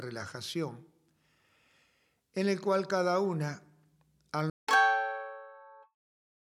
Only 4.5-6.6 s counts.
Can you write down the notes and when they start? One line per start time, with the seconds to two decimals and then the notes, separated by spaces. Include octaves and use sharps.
4.68 A4 C#5 G5